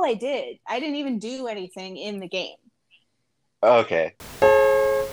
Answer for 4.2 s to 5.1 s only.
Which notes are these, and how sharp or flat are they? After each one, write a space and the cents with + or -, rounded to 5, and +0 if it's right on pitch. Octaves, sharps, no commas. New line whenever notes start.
G#4 +30 C#5 -45 A5 -10